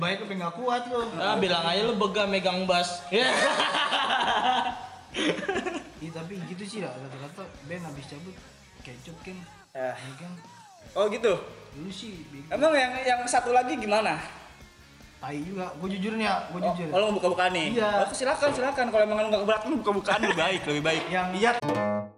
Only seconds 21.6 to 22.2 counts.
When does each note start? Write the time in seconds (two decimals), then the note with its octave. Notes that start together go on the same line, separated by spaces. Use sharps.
21.62 D3
21.68 G2
21.75 G#2